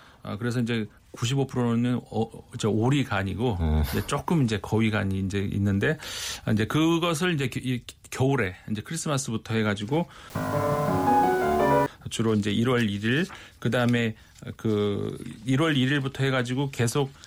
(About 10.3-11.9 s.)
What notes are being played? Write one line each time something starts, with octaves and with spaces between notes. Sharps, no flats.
G#1
D3
G#1
F#2
B3 G#5
F#3 F#5
D2 F5
C#3 D5
B4